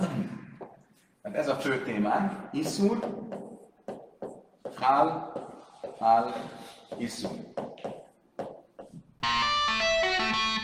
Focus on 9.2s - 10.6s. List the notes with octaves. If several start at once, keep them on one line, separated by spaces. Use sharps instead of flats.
A#2
D5
A3
E5
F#4
A3
A3